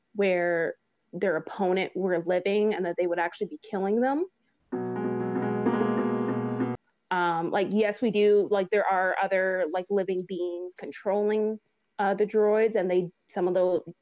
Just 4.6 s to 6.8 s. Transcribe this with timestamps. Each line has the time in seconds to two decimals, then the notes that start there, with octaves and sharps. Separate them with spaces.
4.72 B2 F#3
4.96 G#3
5.04 B2
5.19 F#3
5.35 B2
5.42 G#3
5.66 B2 A#3
5.73 G#3
5.80 A#3
5.97 B2
6.28 B2
6.60 B2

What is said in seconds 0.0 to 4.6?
where their opponent were living and that they would actually be killing them.